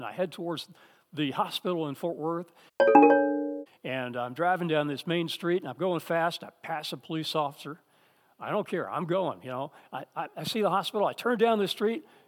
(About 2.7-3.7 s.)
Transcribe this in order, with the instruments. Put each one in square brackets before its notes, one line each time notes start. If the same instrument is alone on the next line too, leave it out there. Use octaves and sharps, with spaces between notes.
[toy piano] C#5
A4
D4
A#4
C#5